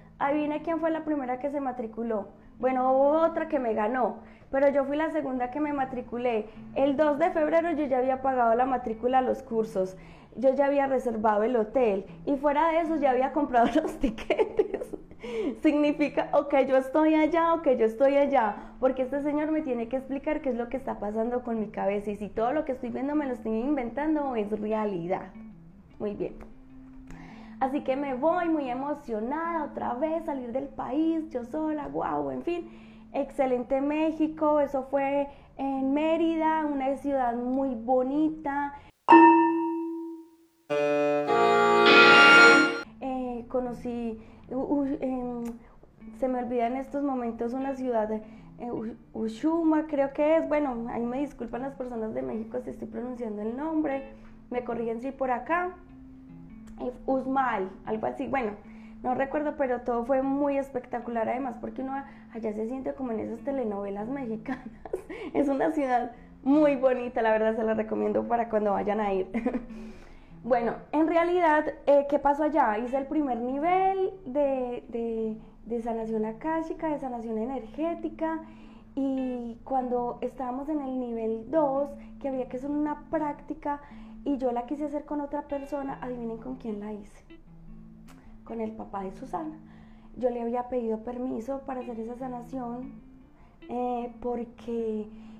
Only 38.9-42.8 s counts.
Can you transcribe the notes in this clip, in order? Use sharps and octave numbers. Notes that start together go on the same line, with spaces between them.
E4 A#5 B5
D3
A#2 F3 A#3 G#4
D#3 C#4 F6